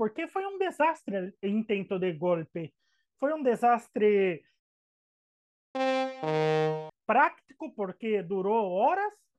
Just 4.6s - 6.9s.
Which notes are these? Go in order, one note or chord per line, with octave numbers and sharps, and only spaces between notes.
C4
D#3